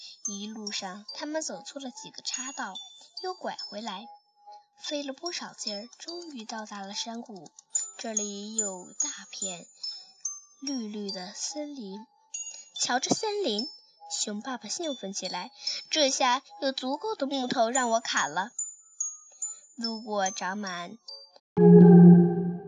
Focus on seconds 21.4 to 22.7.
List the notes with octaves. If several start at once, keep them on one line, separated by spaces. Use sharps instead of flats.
F3 G#4
F3 G4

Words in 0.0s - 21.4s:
一路上他们走错了几个岔道，又拐回来，费了不少劲儿，终于到达了山谷。这里有大片绿绿的森林，瞧这森林，熊爸爸兴奋起来，这下有足够的木头让我砍了。路过长满